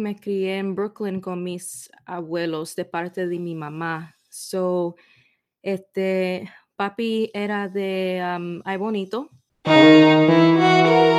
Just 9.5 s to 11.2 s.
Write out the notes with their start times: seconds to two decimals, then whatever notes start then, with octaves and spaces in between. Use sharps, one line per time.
9.67 D#3 D#4
9.75 C#3
9.83 D#3
10.28 E3 E4
10.58 F#4
10.88 A#4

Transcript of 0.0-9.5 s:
me crié en Brooklyn con mis abuelos de parte de mi mamá. So, este, papi era de um, Ay Bonito.